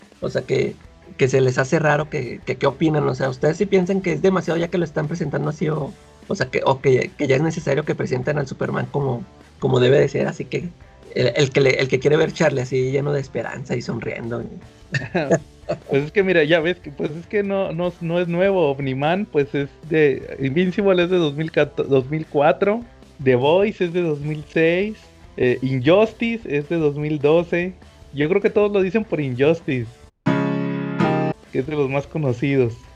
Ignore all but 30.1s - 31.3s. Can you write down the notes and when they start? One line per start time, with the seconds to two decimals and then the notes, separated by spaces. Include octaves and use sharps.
30.26 C#3 F3 G#3 C#4
30.99 C#3 F3 A#3 D#4 G4